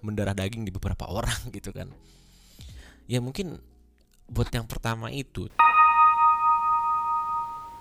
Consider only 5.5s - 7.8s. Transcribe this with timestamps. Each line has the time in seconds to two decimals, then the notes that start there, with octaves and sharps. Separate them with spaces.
5.59 A#5 D#6